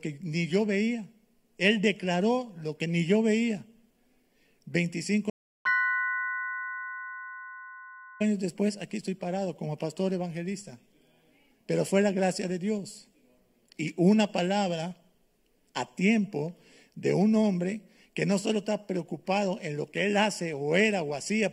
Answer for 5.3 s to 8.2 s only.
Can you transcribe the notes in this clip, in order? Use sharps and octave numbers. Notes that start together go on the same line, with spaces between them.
C6 F#6 A#6 B6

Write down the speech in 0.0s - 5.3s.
que ni yo veía. Él declaró lo que ni yo veía. 25